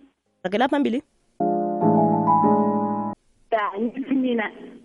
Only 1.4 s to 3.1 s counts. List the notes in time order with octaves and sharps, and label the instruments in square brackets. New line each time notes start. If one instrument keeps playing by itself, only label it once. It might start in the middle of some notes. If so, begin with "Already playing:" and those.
Already playing: [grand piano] F3 G#3 D4 [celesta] D5 F5
[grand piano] A2 E3 G#3 D4 [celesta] F5 A5
[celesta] E5 G#5
F5 A5
G#5 B5
[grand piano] A2 G#3 D4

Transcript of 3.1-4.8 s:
Ya, ngithi mina